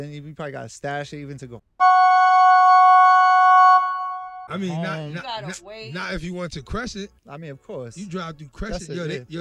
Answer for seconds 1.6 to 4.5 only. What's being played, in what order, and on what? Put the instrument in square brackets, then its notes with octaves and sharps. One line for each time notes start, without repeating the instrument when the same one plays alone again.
[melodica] F#5 C#6